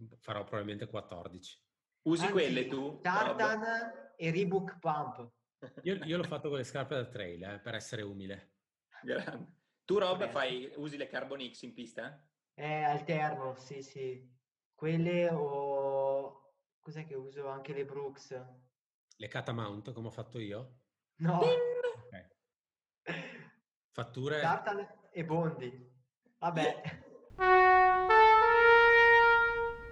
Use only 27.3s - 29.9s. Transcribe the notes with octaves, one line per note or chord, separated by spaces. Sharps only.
F#4
A4
A#4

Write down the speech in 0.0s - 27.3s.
farò probabilmente 14. Usi Anzi, quelle tu? Tartan Rob? e Reebok Pump. Io, io, l'ho fatto con le scarpe da trail, eh, per essere umile. Grande. Tu, Rob, fai, usi le Carbon X in pista? Eh, alterno, sì, sì. Quelle o... Cos'è che uso? Anche le Brooks. Le Catamount, come ho fatto io? No. Okay. Fatture... Tartan e Bondi. Vabbè.